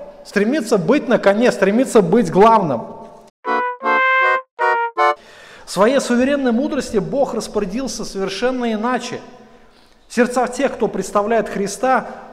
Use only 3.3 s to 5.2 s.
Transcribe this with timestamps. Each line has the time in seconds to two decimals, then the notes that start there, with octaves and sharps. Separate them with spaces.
3.46 A#3 D4 F#4 A4 B4
3.83 A#3 D4 F#4 A4 C5
4.21 F#4 B4 D#5
4.60 F#4 A#4 B4 D#5
4.97 F4 A4 D5 F#5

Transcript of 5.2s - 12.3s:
В своей суверенной мудрости Бог распорядился совершенно иначе. В сердцах тех, кто представляет Христа,